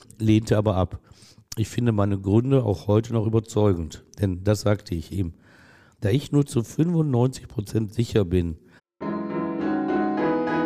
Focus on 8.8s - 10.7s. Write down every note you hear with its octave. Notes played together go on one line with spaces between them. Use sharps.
F#2 E3 G#3
F#2 E3 G#3
D#3 G#3 C#4 F#4
D#3 G#3 C#4 F#4
E3 B3 D#4 G#4 B4
E3 B3 D#4 G#4 B4